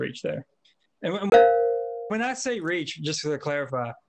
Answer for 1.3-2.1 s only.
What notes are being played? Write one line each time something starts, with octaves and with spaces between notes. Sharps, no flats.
A#4 C5 F5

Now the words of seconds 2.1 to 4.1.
when I say reach, just to clarify,